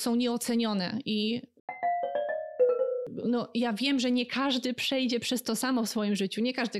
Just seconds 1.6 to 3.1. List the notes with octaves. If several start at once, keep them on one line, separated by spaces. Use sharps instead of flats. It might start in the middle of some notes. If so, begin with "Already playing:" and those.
F#5
F5
C#5
D5
D#5
B4
A#4
C5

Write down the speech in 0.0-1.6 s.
są nieocenione. I